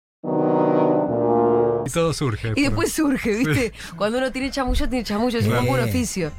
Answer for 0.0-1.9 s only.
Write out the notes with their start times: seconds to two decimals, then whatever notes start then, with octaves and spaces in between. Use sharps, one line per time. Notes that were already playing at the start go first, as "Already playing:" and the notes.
0.25 C3 D#3 F#3 B3 D4
1.08 D2 A#2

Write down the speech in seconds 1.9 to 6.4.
Y todo surge. Y después surge, ¿viste? Cuando uno tiene chamullo, tiene chamullo, es un poco un Eh, oficio.